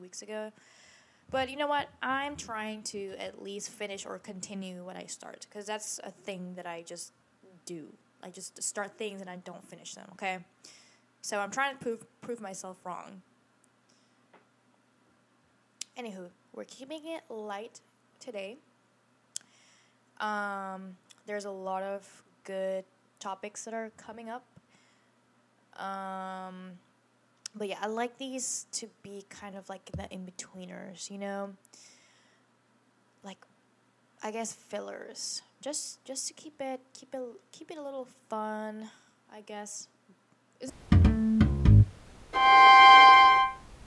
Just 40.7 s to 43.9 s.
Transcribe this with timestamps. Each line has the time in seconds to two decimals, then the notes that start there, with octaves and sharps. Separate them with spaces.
40.92 F2
41.05 A3
41.41 C#2
41.65 G#1
42.39 G5 C6